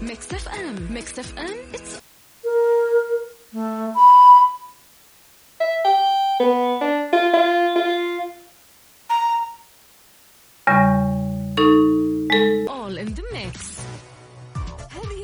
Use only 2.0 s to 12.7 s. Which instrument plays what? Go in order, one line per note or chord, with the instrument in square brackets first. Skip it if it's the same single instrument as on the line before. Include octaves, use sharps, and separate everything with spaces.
[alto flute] A#4
A3
B5
[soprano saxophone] E5
G5
B3
D4
F4
F4
F4
[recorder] A#5
[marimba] E2 C#3 G3 C#6
D#4 A4 C#6
G#3 A4